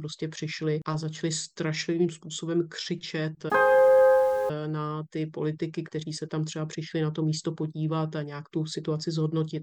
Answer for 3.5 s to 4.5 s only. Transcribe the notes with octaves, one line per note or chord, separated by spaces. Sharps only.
G#4 C5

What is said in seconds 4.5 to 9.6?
na ty politiky, kteří se tam třeba přišli na to místo podívat a nějak tu situaci zhodnotit.